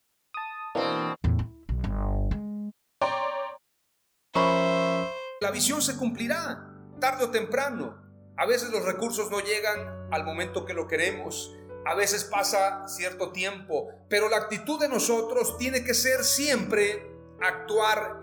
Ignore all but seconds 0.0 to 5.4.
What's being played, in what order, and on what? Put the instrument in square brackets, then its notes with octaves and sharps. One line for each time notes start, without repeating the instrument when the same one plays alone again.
[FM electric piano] A5 D#6
[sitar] B2 C4 [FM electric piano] E3 A#3 D4
[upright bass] E2 A2
E4
B1
G1
G#3
[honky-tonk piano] C#5 D5 G5 A#5 C6
[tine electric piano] F3 C#4 A#4 [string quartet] C5 [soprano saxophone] E5 [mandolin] B5 C#6